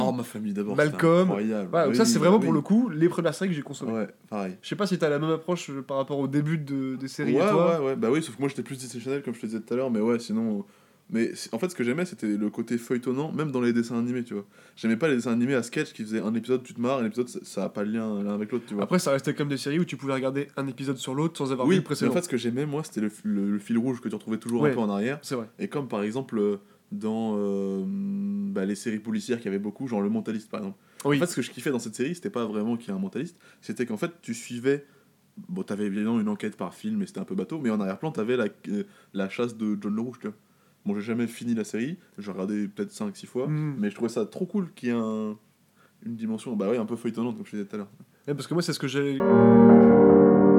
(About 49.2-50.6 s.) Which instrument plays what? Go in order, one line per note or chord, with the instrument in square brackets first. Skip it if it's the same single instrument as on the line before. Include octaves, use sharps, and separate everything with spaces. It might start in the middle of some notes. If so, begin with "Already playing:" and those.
Already playing: [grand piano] G3 A#3 C#5
A#2
G3 A#3
D#2
D3 G3 A#3
D#2
D3 G3 A#3